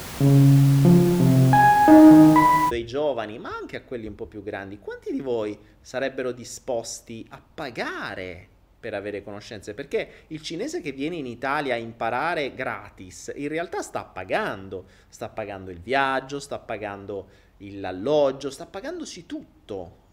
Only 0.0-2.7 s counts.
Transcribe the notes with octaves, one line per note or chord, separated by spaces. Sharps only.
C#3
F3
C3
G#5
D#4
D#3
B5